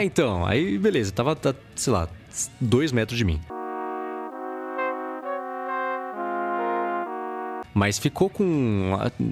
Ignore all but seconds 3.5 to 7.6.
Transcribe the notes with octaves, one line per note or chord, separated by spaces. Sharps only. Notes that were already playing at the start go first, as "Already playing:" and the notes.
Already playing: A#3 D#4 F#4
C4 D#4 F#4
C5
C4 F#4 C#5
C5
G#3 C4 F4
A#4
A#3 D#4 F#4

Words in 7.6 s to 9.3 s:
Mas ficou com.